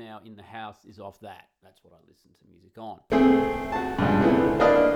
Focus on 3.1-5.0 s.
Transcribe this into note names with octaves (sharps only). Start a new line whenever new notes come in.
A3 C4 G#4
F#4 A5
C#2 G2
D3 A3 B3 C4 E4 G#4
A#3 D4 B4 D#5 F5 A5